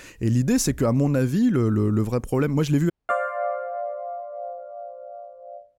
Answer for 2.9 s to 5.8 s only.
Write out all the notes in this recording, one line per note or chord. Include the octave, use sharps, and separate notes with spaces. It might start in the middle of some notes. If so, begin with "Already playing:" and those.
C5 D5 F5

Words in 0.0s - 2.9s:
Et l'idée c'est qu'à mon avis le, le- le vrai problème, moi je l'ai vu